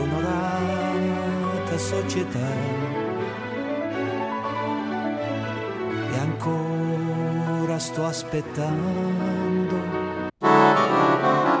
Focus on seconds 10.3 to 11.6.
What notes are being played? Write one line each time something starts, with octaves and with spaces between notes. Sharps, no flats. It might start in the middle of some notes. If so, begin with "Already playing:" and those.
D3 F#3 G#3 E4 F#4 A4
B2 G3 D#5 C#6 D6 F6
C#3 F3 D4 E4 F#4 G4
D3 A3 C4 F#4
F#3 C#4 D4 E4 F4